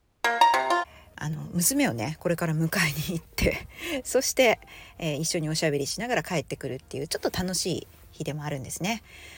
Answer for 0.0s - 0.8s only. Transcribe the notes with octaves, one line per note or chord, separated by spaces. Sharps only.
A#3
A#5
C3
F4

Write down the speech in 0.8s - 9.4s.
あの娘をねこれから迎えに行ってそして、えー、一緒におしゃべりしながら帰ってくるっていうちょっと楽しい日でもあるんですね。